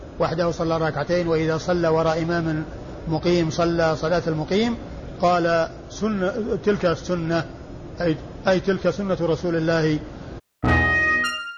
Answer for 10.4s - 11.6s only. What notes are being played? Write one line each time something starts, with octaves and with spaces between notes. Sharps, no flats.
B1 E2 D#5
F6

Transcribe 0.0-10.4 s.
وحده صلى ركعتين وإذا صلى وراء إمام مقيم صلى صلاة المقيم؟ قال سنة تلك السنة أي, أي تلك سنة رسول الله